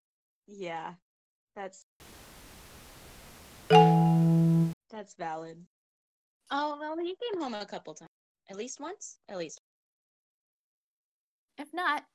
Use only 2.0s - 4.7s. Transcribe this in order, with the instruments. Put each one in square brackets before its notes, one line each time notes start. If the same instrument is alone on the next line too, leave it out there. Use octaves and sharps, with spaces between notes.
[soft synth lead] E3 [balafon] A4 F#5 G#5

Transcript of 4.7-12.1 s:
that's valid. Oh well, he came home a couple times. At least once. At least. If not,